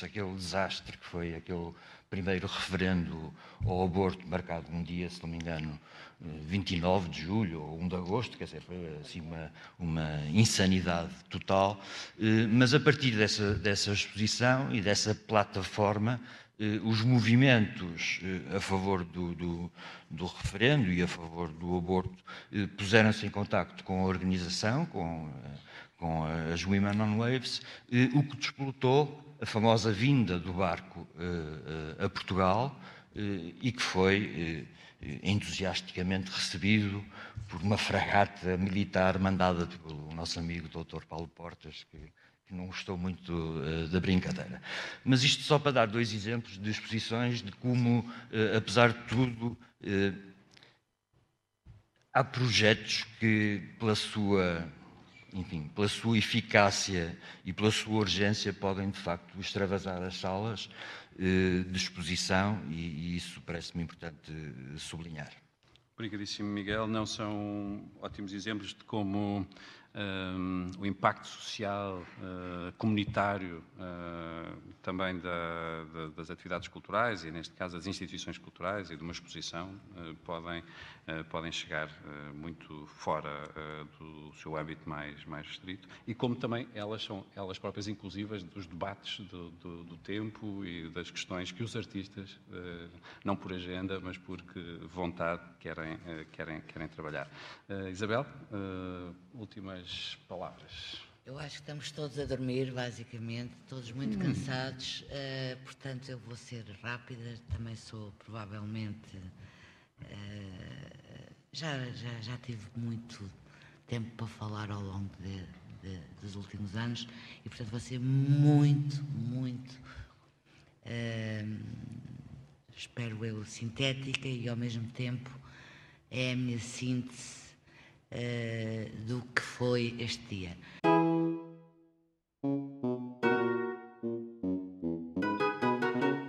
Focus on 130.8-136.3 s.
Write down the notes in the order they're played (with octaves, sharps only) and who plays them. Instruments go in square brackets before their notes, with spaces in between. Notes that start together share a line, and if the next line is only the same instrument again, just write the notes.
[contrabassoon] E3 [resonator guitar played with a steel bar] E4 G#4
[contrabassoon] C#3
B2
[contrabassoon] A#2 [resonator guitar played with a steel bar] F#4 A#4
[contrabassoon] B2
A#2
A#2
F#2
E2
F#2
[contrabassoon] G#2 [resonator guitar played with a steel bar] B4
[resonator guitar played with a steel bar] G#4 B4
[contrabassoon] B2 [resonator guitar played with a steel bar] G#4 B4
[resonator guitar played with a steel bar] F#4 A#4
[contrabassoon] B2
[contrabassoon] C#3 [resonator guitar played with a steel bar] F#4 A#4